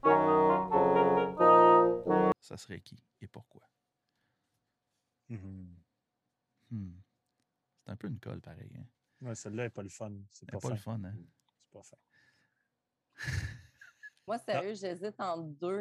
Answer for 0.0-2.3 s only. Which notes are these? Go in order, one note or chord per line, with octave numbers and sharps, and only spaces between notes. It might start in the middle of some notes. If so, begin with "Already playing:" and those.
F#2 D#3 F#3 C#4
D#4
F4
F2 C#3 F#3 A4
A#4
A#4
A#2 F3 D#4
F2 D#3 F#3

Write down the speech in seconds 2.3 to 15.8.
Ça serait qui et pourquoi? Mhm. Hmm. C'est un peu une colle, pareil. Hein? Ouais, celle-là n'est pas le fun. C'est pas, le fun, hein? C'est pas fin. Moi, sérieux, j'hésite entre deux.